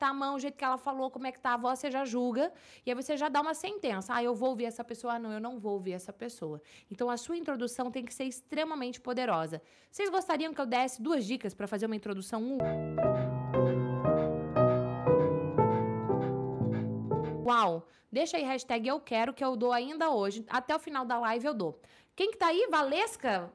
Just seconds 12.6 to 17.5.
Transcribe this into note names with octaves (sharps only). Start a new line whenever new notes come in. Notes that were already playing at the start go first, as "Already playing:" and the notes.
Already playing: D#2 D#3 E5
E5
C2 B2 D#5
C2 B2 C5
D#2 D#3 D#5
B1 B2 D#5
G1 F#2 D#3 B4
B1 A2 E3 A4
C2 C3 E3 G4
A1 A2 E3
D#2 D#3 A4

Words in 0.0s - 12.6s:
tá a mão, o jeito que ela falou, como é que tá a voz, você já julga. E aí você já dá uma sentença. Ah, eu vou ouvir essa pessoa. Ah, não, eu não vou ouvir essa pessoa. Então a sua introdução tem que ser extremamente poderosa. Vocês gostariam que eu desse duas dicas para fazer uma introdução